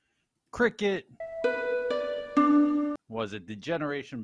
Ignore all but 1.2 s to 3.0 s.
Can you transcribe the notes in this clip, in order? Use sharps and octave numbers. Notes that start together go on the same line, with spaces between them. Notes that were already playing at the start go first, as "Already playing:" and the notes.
Already playing: E5
B4
D5
D4